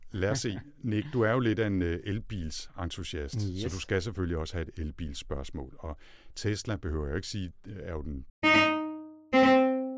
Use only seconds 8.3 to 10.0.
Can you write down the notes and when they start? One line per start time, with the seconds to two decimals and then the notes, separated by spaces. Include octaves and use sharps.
8.44 D#4
9.33 C4